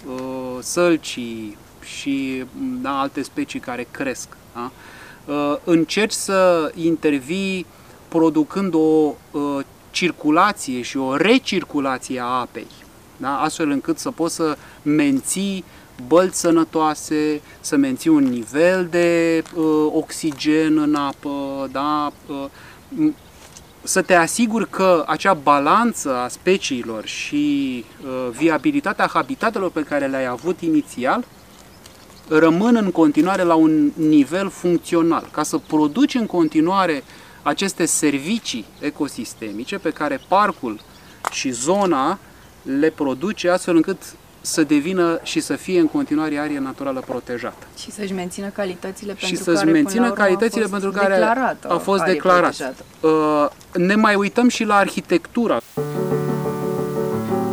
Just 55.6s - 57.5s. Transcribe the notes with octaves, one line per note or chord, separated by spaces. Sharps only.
D3
F#3 A3
D3
F#3 A3
D3
F#3 A3
D3
F#3 A3
A2
F#3 C4 G4